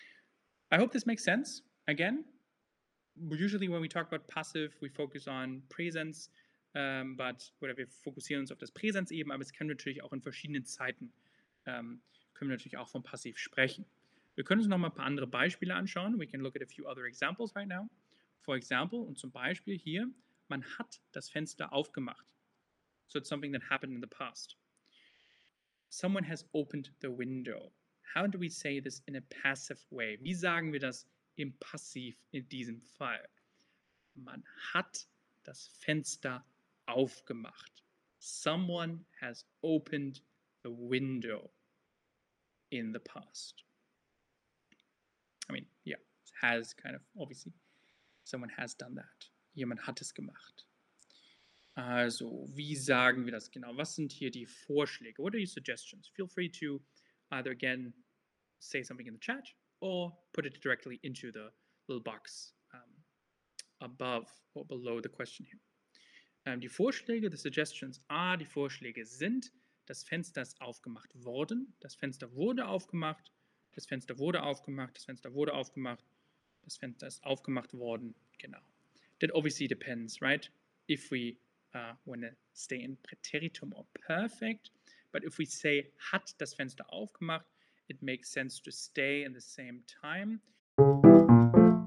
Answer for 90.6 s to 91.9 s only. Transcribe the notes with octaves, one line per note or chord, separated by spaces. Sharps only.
C#3
E3 G3 B3 E4
A#2
F3 A3